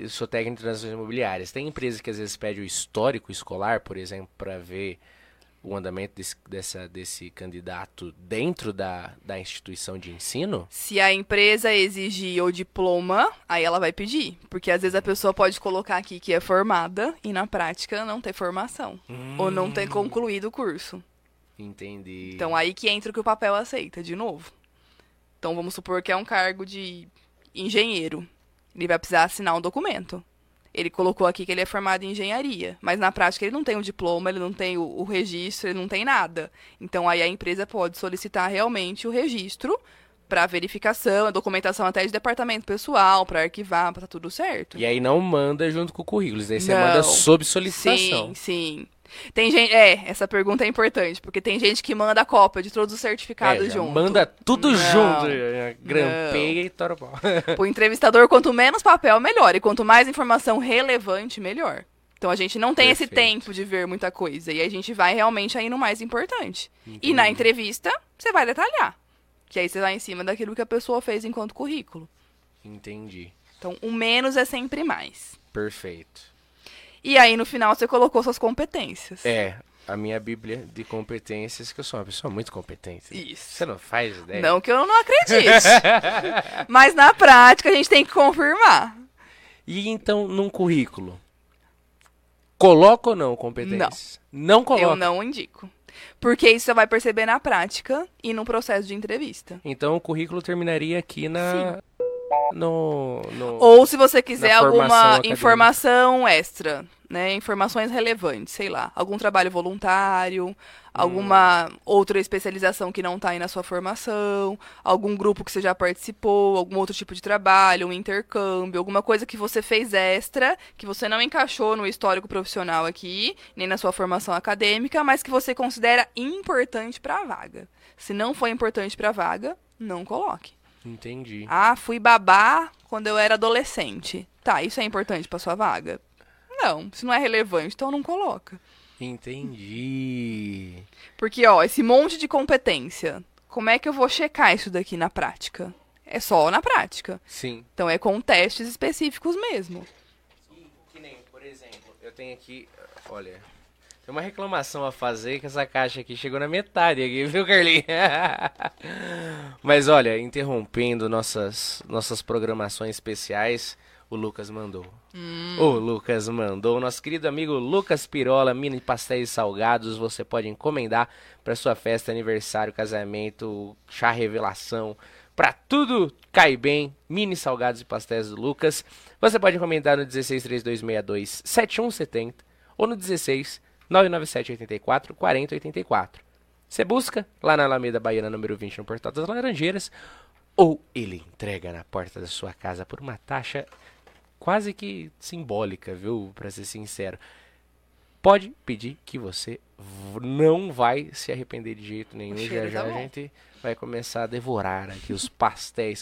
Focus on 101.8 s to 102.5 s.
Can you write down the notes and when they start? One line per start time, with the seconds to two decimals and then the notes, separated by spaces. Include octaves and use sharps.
102.00 B4
102.31 D5 F#5 A5